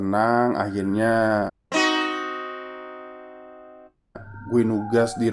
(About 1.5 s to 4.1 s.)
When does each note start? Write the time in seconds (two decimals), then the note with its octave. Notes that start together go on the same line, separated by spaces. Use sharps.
1.72 C4 D#4 F#4